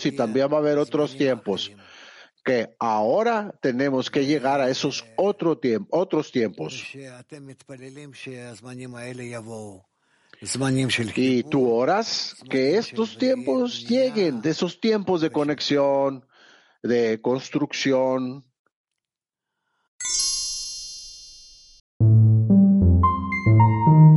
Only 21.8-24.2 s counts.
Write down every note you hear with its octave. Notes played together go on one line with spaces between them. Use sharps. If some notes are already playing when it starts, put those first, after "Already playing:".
A2
G3
F2
C6
C7
A2
A#5
D#3